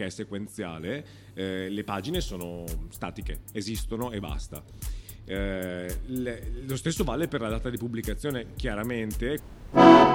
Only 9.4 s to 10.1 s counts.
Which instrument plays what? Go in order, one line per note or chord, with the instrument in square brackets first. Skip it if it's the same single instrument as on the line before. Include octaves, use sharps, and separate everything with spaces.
[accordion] C#3 F#3 B3 E4